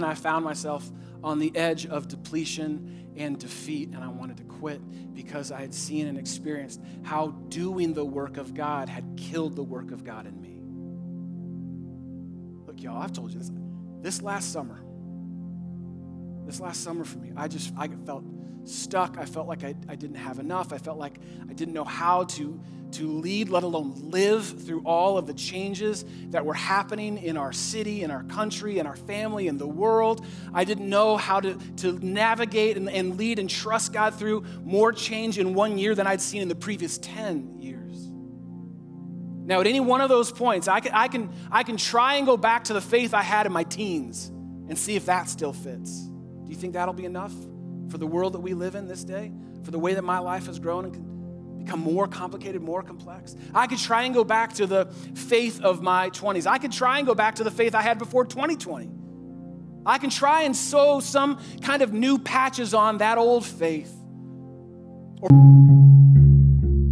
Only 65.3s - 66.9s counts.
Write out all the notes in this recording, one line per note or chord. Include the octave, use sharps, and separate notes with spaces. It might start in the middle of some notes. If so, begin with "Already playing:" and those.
Already playing: C#3 C#4
C#3
C#2
C#2